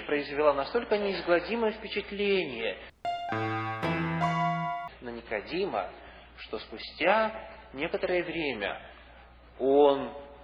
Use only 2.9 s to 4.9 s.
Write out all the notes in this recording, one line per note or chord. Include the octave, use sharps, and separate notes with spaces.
F5
A2 G5
F2 E3 E4
F5 B5 C#6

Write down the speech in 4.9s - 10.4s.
на Никодима, что спустя некоторое время он